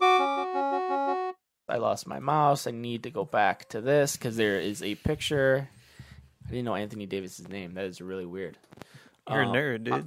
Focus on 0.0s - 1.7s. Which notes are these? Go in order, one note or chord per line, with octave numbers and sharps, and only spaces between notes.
F#4 D6
C#4
F#4
C#4
F#4
C#4
F#4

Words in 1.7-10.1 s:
I lost my mouse. I need to go back to this because there is a picture. I didn't know Anthony Davis' name. That is really weird. You're Um, a nerd, dude.